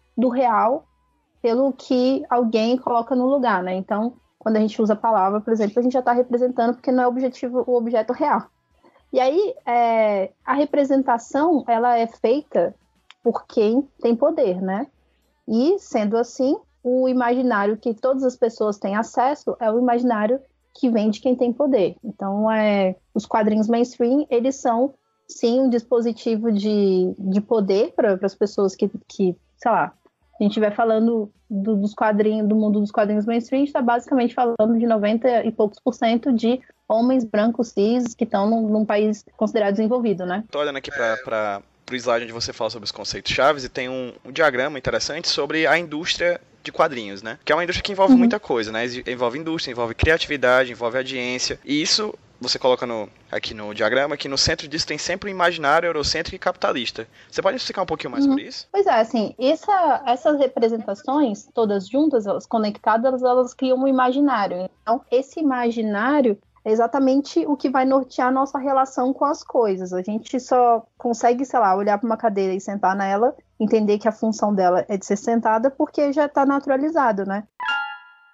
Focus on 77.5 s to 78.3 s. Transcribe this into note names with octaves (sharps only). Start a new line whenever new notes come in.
G#5 A5 B5 F6 G#6